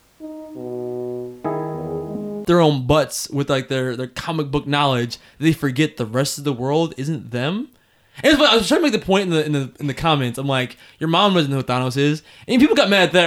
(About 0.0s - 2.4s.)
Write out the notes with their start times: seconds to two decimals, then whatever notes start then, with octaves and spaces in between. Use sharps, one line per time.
0.20 D#4
0.56 B2
1.44 D#3 E4 G#4
1.74 E2
2.07 G#3